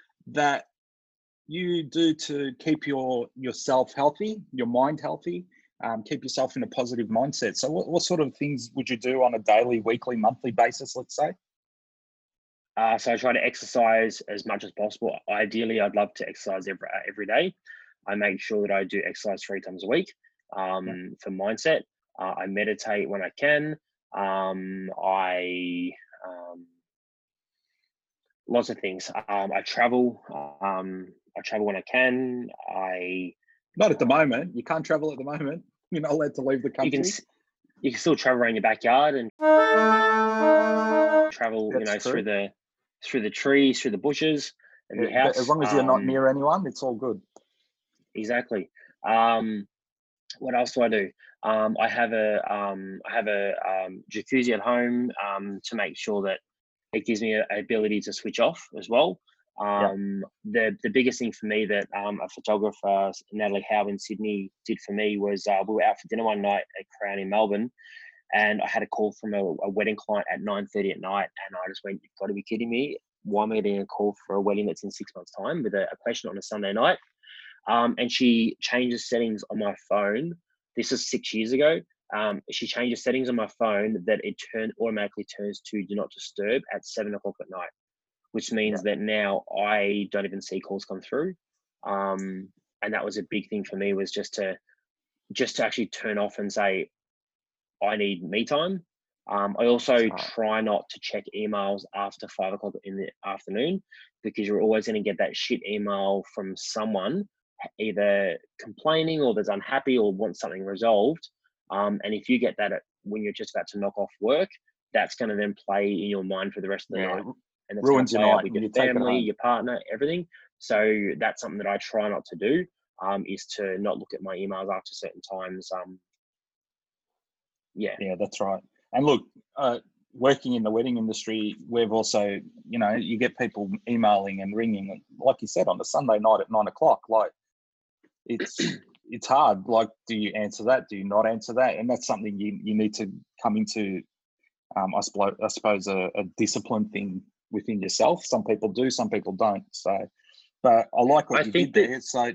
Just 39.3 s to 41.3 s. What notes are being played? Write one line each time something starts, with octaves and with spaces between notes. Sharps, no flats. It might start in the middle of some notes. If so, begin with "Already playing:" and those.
D#4
A4
A3
A4
A3
A3
D#4
A3
A3
D#4
D#4